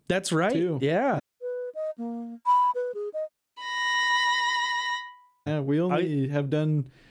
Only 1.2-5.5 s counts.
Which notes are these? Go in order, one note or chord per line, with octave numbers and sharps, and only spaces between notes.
B4
D#5
A#3
B5
B4
G#4
D#5
B5 A#6